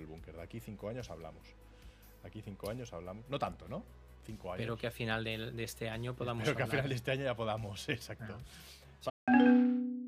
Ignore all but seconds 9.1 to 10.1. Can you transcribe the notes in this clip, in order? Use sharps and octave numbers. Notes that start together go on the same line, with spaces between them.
B3
C#4
B4
B3